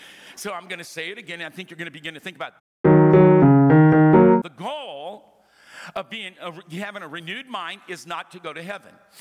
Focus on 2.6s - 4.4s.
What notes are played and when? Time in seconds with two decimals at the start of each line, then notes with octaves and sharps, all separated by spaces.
2.84 D#3 F#3
3.13 D#3 F#3
3.42 C#3
3.70 D#3
3.92 D#3
4.13 F#3 A#3